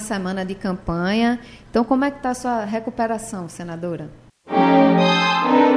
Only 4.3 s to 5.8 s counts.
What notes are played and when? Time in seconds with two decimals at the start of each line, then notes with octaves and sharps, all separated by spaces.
4.50 F3 A3 C#4 D#4 G4
4.99 G#5 A5 C6 D#6 E6 G6
5.43 D#3 C4 D4 D#4 A4 B4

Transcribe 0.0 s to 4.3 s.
semana de campanha. Então, como é que está a sua recuperação, senadora?